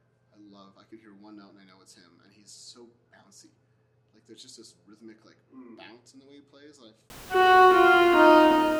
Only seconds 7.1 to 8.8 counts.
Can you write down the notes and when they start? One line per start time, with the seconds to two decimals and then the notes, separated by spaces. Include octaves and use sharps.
7.32 F#4
7.74 F4
8.16 D#4